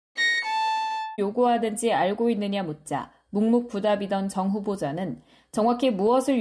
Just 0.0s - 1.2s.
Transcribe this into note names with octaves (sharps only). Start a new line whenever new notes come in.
A#6 C#7
A5